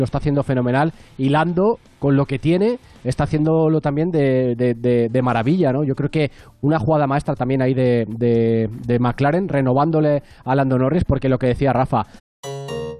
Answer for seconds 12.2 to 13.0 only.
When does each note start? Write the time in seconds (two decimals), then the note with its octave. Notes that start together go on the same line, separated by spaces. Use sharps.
12.44 C#3 B5
12.68 D#2 A#5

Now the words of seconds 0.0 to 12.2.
Lo está haciendo fenomenal y Lando, con lo que tiene, está haciéndolo también de, de- de- maravilla. ¿no? Yo creo que una jugada maestra también ahí de, McLaren, renovándole a Lando Norris, porque lo que decía Rafa,